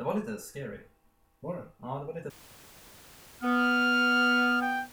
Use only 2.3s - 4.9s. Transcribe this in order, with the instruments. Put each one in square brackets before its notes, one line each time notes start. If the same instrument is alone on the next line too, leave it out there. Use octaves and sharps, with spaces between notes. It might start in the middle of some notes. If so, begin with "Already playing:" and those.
[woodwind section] B3 [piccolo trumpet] F6
[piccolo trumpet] G5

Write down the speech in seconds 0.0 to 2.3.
det var lite scary. Var det? Ja, det var lite